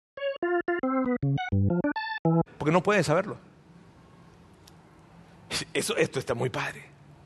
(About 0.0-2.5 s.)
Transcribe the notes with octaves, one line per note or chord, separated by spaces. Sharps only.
C#5
F4
F4
C4
B3
C#3
F#5
G2
F3
D4
A5
E3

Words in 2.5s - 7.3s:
Porque no puedes saberlo. Eso, esto está muy padre.